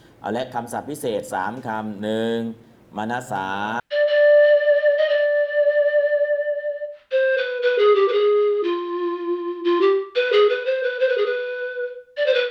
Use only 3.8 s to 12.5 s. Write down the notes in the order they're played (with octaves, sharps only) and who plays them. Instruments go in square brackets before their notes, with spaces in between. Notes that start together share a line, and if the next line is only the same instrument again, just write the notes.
[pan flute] D5
D5
D#5
D5
C5
B4
B4
G#4
G4
B4
G#4
F4
F4
G4
B4
G#4
B4
C5
B4
C5
B4
G#4
B4
D5
C5
B4